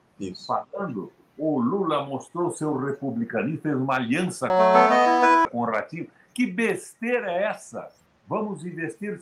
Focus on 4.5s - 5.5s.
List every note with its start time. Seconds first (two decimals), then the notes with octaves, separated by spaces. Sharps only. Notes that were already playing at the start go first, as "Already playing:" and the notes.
Already playing: F#3
4.58 A3
4.74 B3 A4
4.90 B3 D#5
5.06 E4
5.22 E4 B4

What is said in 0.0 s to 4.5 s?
Isso. falando, o Lula mostrou seu republicanismo, fez uma aliança